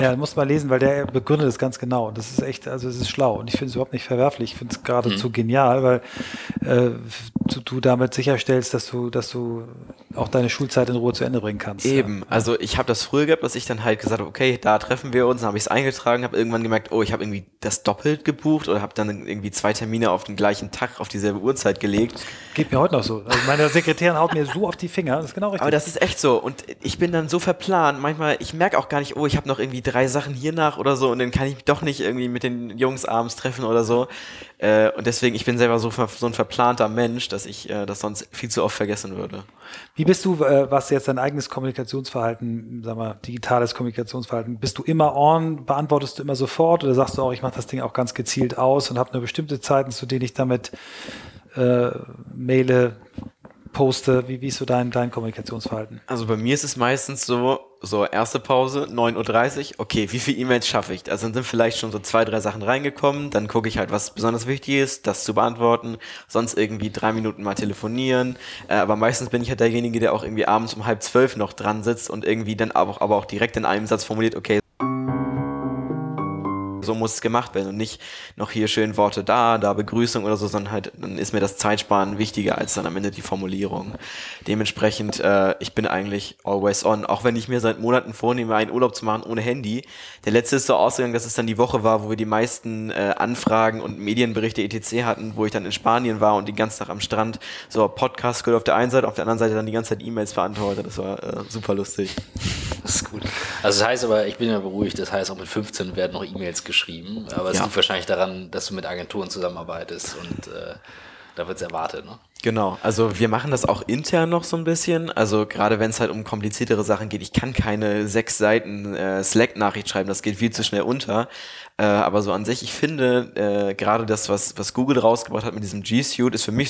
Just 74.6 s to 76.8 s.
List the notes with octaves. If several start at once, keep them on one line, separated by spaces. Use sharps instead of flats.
C3 C#6
C#2
C#2
C3
D#3
G2 C#6
G2 C6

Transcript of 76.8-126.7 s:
so muss es gemacht werden und nicht noch hier schön Worte da, da Begrüßung oder so, sondern halt, dann ist mir das Zeitsparen wichtiger als dann am Ende die Formulierung. Dementsprechend, äh, ich bin eigentlich always on, auch wenn ich mir seit Monaten vornehme, einen Urlaub zu machen ohne Handy, der letzte ist so ausgegangen, dass es dann die Woche war, wo wir die meisten äh, Anfragen und Medienberichte etc. hatten, wo ich dann in Spanien war und den ganzen Tag am Strand so Podcast gehört auf der einen Seite, auf der anderen Seite dann die ganze Zeit E-Mails beantwortet. Das war äh, super lustig. Das ist gut. Also das heißt aber, ich bin ja beruhigt, das heißt auch mit 15 werden noch E-Mails geschrieben, aber es ja. liegt wahrscheinlich daran, dass du mit Agenturen zusammenarbeitest und äh, da wird es erwartet, ne? Genau, also wir machen das auch intern noch so ein bisschen. Also gerade wenn es halt um kompliziertere Sachen geht, ich kann keine sechs Seiten äh, Slack-Nachricht schreiben, das geht viel zu schnell unter. Äh, aber so an sich, ich finde, äh, gerade das, was, was Google rausgebracht hat mit diesem G Suite, ist für mich